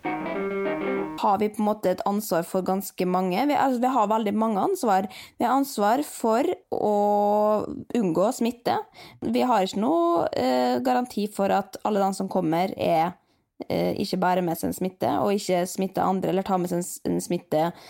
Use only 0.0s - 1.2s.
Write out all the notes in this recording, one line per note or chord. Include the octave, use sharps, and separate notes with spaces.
D#3 F#4
F#2
E4
G3
G3
D#3 D#4
G3
C4
D#3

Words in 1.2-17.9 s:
har vi på en måte et ansvar for ganske mange. Vi, altså, vi har veldig mange ansvar. Vi har ansvar for å unngå smitte. Vi har ikke noe eh, garanti for at alle de som kommer, er eh, ikke bærer med seg en smitte, og ikke smitter andre, eller tar med seg en, smitte